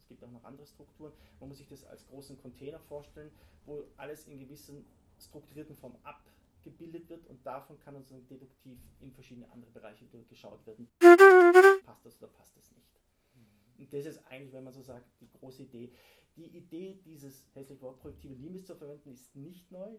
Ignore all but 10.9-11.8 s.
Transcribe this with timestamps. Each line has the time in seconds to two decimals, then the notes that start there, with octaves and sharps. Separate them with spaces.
11.02 F4
11.19 G4
11.31 F#4
11.41 F4
11.53 F#4
11.62 G4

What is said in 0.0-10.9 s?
Es gibt auch noch andere Strukturen. Man muss sich das als großen Container vorstellen, wo alles in gewissen strukturierten Form abgebildet wird und davon kann uns deduktiv in verschiedene andere Bereiche geschaut werden,